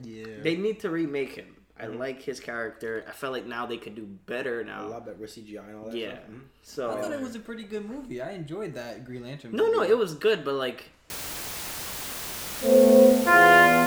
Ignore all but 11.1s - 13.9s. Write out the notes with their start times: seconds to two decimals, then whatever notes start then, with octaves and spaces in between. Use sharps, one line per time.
12.63 A3 B3 C5
13.27 E2 F4